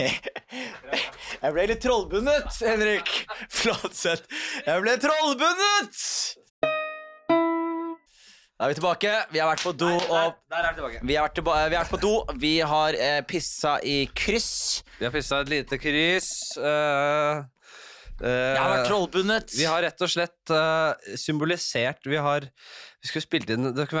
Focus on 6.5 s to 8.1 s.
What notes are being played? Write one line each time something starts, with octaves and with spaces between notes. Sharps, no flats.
D#5
E4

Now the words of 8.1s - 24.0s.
Da er vi tilbake. Vi har vært på do og Der er vi tilbake. Vi har vært, tilba vi har vært på do. Vi har eh, pissa i kryss. Vi har pissa et lite kryss. Uh, uh, Jeg har vært trollbundet. Vi har rett og slett uh, symbolisert Vi har Vi skulle spilt inn Det kunne